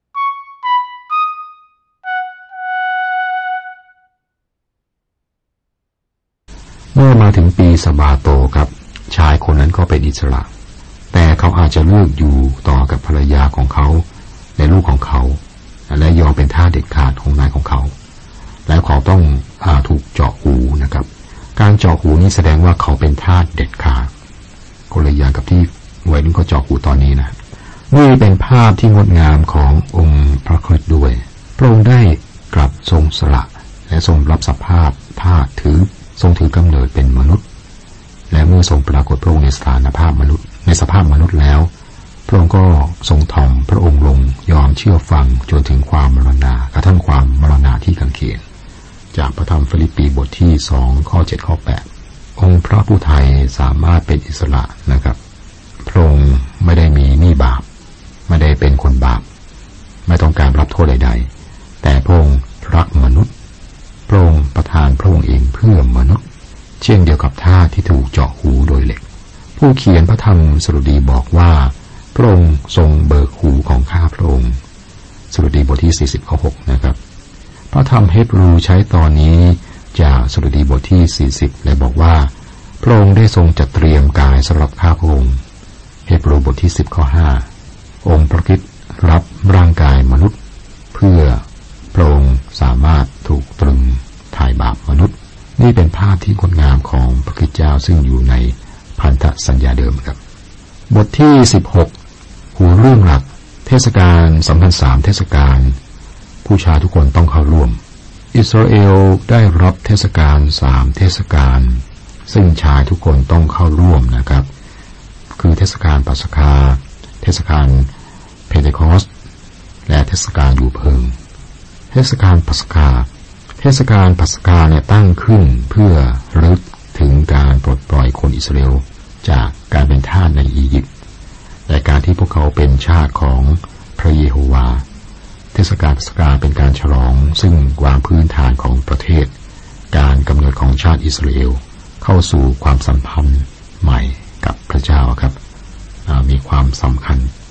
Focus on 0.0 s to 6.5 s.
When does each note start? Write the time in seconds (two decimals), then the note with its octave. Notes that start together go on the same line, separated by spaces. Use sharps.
0.16 C#6
0.64 B5
1.10 D#6
2.05 F#5
2.51 F#5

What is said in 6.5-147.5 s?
เมื่อมาถึงปีสบาโตครับชายคนนั้นก็เป็นอิสระแต่เขาอาจจะเลือกอยู่ต่อกับภรรยาของเขาและลูกของเขาและยอมเป็นท่าเด็ดขาดของนายของเขาและเขาต้องอาถูกเจาะหูนะครับการเจาะหูนี้แสดงว่าเขาเป็นท่าเด็ดขาดก็เลยอย่างกับที่วัยรุ่นเขาเจาะหูตอนนี้นะนี่เป็นภาพที่งดงามขององค์พระคริสต์ด้วยพระองค์ได้กลับทรงสละและทรงรับสภาพธาตุถือทรงถือกำเนิดเป็นมนุษย์และเมื่อทรงปรากฏพระองค์ในสถานภาพมนุษย์ ในสภาพมนุษย์แล้วพระองค์ก็ทรงทอมพระองค์ลงยอมเชื่อฟังจนถึงความมรณากระทั่งความมรณาที่กังเขนจากพระธรรมฟิลิปปีบทที่สองข้อเจ็ดข้อแปดองค์พระผู้ไทยสามารถเป็นอิสระนะครับพระองค์ไม่ได้มีหนี้บาปไม่ได้เป็นคนบาปไม่ต้องการรับโทษใดๆ แต่พระองค์รักมนุษย์พระองค์ประทานพระองค์เองเพื่อมนุษย์เช่นเดียวกับท่าที่ถูกเจาะหูโดยเหล็กผู้เขียนพระธรรมสรุดีบอกว่าพระองค์ทรงเบิกหูของข้าพระองค์ สรุดีบทที่ 40ข้อ6นะครับ พระธรรมเฮบรูใช้ตอนนี้ จากสรุดีบทที่ 40 และบอกว่า พระองค์ได้ทรงจัดเตรียมกายสำหรับข้าพระองค์ เฮบรูบทที่ 10 ข้อ 5 องค์พระคิดรับร่างกายมนุษย์เพื่อพระองค์สามารถถูกตรึงถ่ายบาปมนุษย์นี่เป็นภาพที่งดงามของพระคิดเจ้าซึ่งอยู่ในพันธสัญญาเดิมครับบทที่ 16 หัวเรื่องหลัก เทศกาลสำคัญสามเทศกาลผู้ชายทุกคนต้องเข้าร่วมอิสราเอลได้รับเทศกาลสามเทศกาลซึ่งชายทุกคนต้องเข้าร่วมนะครับคือเทศกาลปัสกาเทศกาลเพนเทคอสและเทศกาลอยู่เพิงเทศกาลปัสกาเทศกาลปัสกาเนี่ยตั้งขึ้นเพื่อระลึกถึงการปลดปล่อยคนอิสราเอลจากการเป็นทาสในอียิปต์และการที่พวกเขาเป็นชาติของพระเยโฮวาเทศกาลปัสกาเป็นการฉลองซึ่งวางพื้นฐานของประเทศการกำเนิดของชาติอิสราเอลเข้าสู่ความสัมพันธ์ใหม่กับพระเจ้าครับมีความสำคัญ